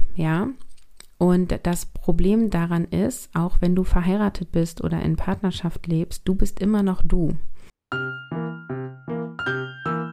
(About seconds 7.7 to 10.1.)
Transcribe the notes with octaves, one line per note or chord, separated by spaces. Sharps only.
C3 F6
E3 A#3
C3
E3 A#3
F6
C3 G6
E3 A#3 E6